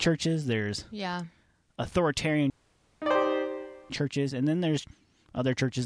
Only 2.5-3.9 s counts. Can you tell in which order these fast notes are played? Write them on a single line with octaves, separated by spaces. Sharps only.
D#4 D5 C5 G4